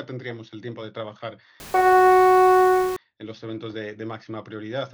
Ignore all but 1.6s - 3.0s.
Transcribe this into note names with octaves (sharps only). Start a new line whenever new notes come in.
F#4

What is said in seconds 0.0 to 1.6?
tendríamos el tiempo de trabajar